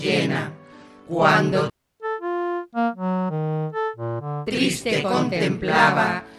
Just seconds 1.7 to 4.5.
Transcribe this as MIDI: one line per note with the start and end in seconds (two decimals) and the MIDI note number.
2.03 2.16 69
2.21 2.59 65
2.75 2.88 58
2.95 3.25 54
3.30 3.67 51
3.73 3.89 69
3.96 4.17 46
4.21 4.41 50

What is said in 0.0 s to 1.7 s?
llena, cuando